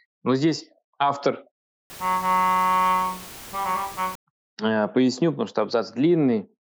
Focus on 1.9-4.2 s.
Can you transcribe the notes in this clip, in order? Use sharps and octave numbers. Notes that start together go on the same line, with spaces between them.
F#3
F#3
G3
F#3
G3
F#3